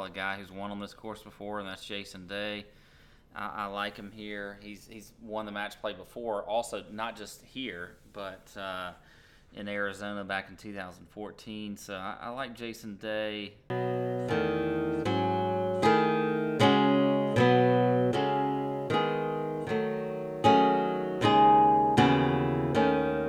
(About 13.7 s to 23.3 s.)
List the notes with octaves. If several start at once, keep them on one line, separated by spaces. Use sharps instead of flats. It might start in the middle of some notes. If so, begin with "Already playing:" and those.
Already playing: B2 F#3 B3
E2 D#3 A3
G#2 F#3 C#4
D#3 A3 E4 G#4
C#3 G#3 C#4 F#4
B2 F#3 B3
C#3 G#3 C#4 F#4 A4
D#3 G#3 B3 E4 G#4
D#3 F#3 A3
D#3 F#3 A3 C#4 G#4
D#2 C#3 G#3 D#4 G#4
D#2 C#3 E3 B3 F#4
D#2 D#3 A3 C#4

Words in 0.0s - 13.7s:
A guy who's won on this course before, and that's Jason Day. I, I like him here. He's he's won the match play before, also not just here, but uh, in Arizona back in 2014. So I, I like Jason Day